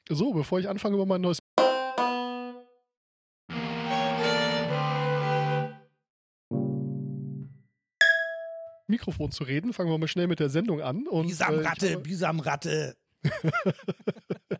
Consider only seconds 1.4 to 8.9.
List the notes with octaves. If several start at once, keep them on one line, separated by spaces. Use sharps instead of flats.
C4
B3
E2 A#3
C#5 G5
A4 A#4 D5
D2 C4 B4
G4
A#2 C#3 G3
E5 G#6